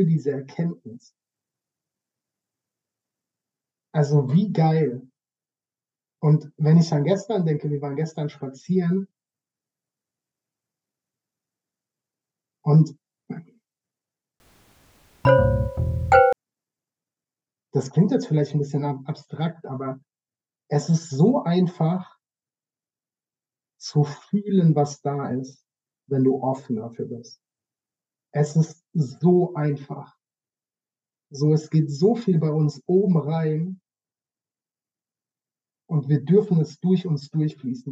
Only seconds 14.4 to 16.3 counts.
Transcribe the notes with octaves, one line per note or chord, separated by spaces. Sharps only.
C3 C#4 C5 C#5 B5
C2 G2 A#2
E1 A1
B4 C5 G5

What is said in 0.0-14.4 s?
diese Erkenntnis. Also wie geil. Und wenn ich an gestern denke, wir waren gestern spazieren und